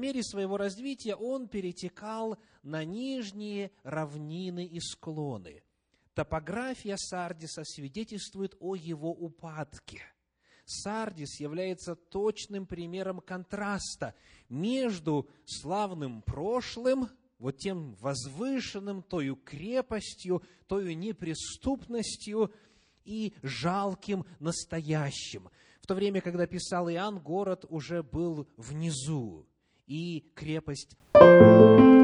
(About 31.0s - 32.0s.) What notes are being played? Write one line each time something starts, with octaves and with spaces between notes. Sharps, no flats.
D5
F3 C5
A2
A3
C4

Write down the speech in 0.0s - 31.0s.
мере своего развития он перетекал на нижние равнины и склоны. Топография Сардиса свидетельствует о его упадке. Сардис является точным примером контраста между славным прошлым, вот тем возвышенным, тою крепостью, тою неприступностью и жалким настоящим. В то время, когда писал Иоанн, город уже был внизу, и крепость